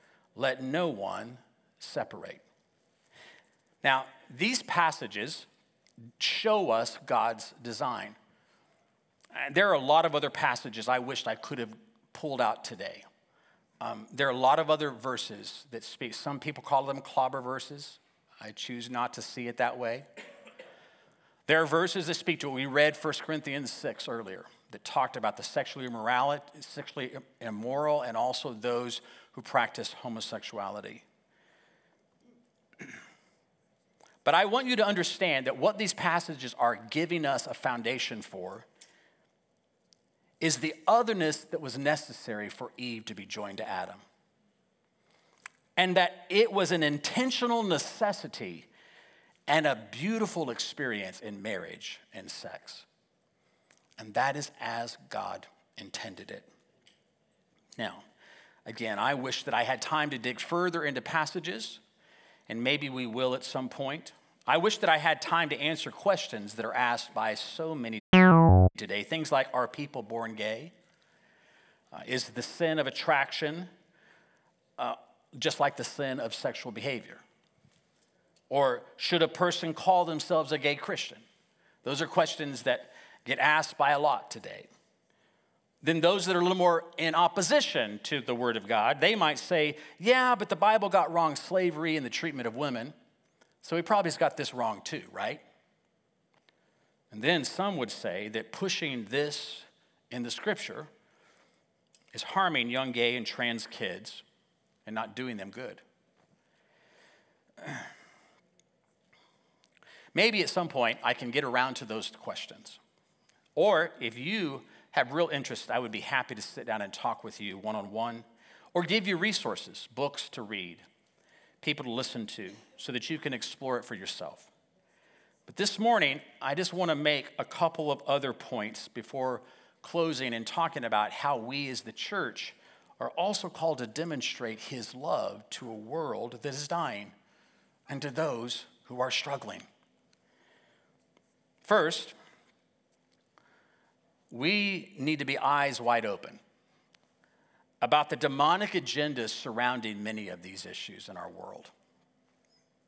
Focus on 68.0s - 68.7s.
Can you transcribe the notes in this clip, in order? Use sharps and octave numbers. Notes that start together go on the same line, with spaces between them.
F#3
E3
F#2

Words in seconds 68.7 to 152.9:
today. Things like Are people born gay? Uh, is the sin of attraction uh, just like the sin of sexual behavior? Or should a person call themselves a gay Christian? Those are questions that get asked by a lot today. Then those that are a little more in opposition to the Word of God, they might say, yeah, but the Bible got wrong slavery and the treatment of women. So he probably's got this wrong too, right? And then some would say that pushing this in the scripture is harming young gay and trans kids and not doing them good. Maybe at some point I can get around to those questions. Or if you have real interest, I would be happy to sit down and talk with you one on one or give you resources, books to read, people to listen to, so that you can explore it for yourself. But this morning, I just want to make a couple of other points before closing and talking about how we as the church are also called to demonstrate his love to a world that is dying and to those who are struggling. First, we need to be eyes wide open about the demonic agendas surrounding many of these issues in our world.